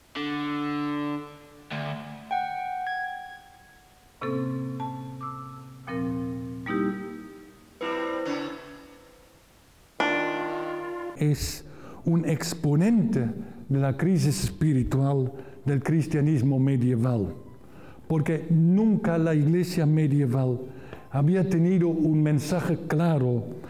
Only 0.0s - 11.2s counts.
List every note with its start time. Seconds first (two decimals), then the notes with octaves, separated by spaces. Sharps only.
0.17 D3
1.71 D2
2.31 F#5 G5
2.87 G#6
4.21 A2 C3 A#3 C4 C#4 A4
4.80 A5
5.21 D6 E6
5.87 D#2 A#2 F3 C4 A#4
6.66 G3 A#3 D#4 E4 G4
7.81 A#2 G3 C4 E4 B4
8.25 C#3 C#4 D4
10.00 D#3 D4 F4